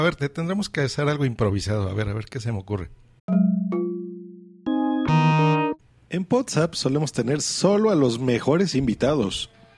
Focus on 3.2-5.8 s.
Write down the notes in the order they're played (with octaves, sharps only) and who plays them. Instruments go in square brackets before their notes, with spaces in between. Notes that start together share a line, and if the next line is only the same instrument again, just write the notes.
[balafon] F#3 G#3
F4
[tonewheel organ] C4 D#4 G#5
[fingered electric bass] D#3 [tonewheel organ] E3 B3 [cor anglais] D#4
[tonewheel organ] D4 A#4